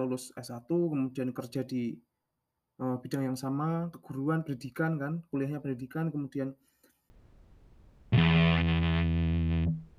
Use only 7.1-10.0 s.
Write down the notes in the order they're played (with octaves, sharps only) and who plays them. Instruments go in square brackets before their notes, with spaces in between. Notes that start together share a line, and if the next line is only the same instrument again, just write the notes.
[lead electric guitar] B1 E2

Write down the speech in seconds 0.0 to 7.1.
lulus S1 kemudian kerja di, eee, bidang yang sama, keguruan, pendidikan kan, kuliahnya pendidikan, kemudian